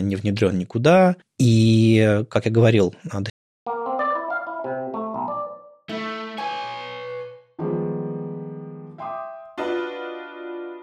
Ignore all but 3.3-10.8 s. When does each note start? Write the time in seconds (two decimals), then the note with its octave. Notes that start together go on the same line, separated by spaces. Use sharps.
3.66 A#3
3.86 C4
3.99 D5
4.15 E4
4.30 F5
4.47 E4
4.64 C3
4.94 A3
5.14 B1
5.28 D5
5.89 A3 E4
6.38 B4 C#5 G#5
7.59 D#3 F3 G3 G#3 B3
8.98 E5 G5 C6 D6 D#6
9.58 D4 F4 F#4 B4 D#5